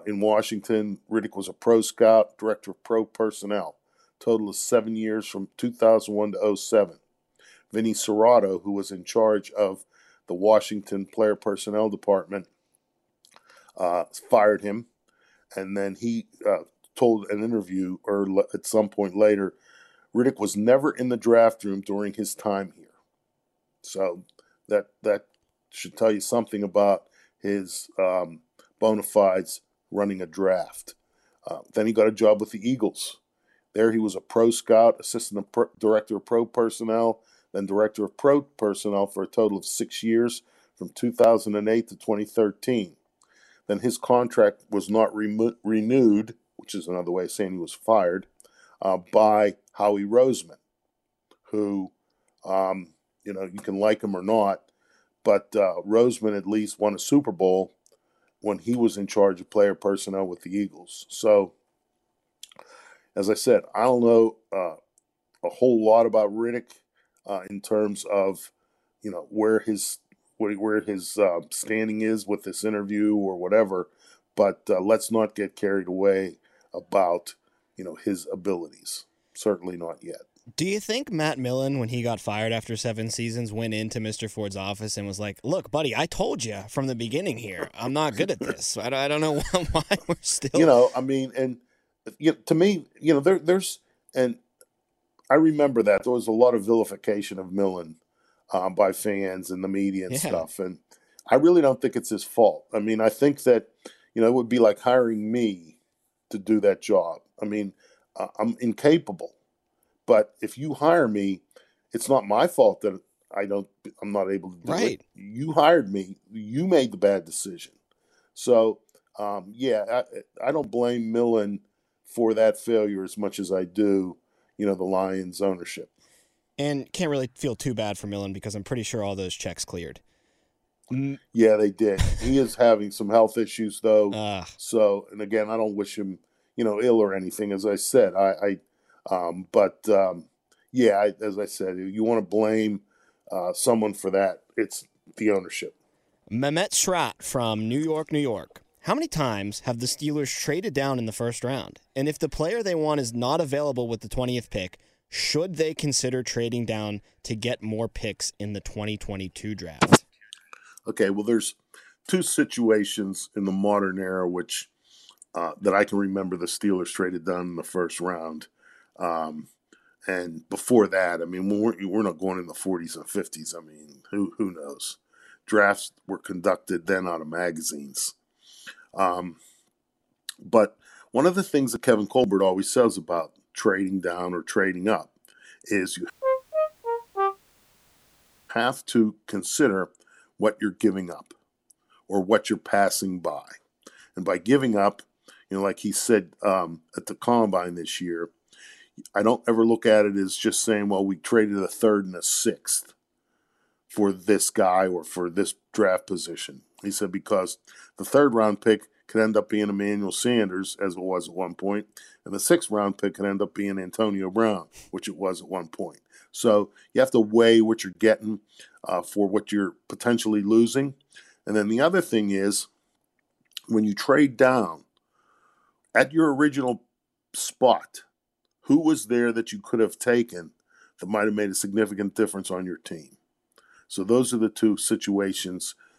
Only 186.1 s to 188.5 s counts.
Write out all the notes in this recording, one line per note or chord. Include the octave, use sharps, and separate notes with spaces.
C5
D#5
A#4
G4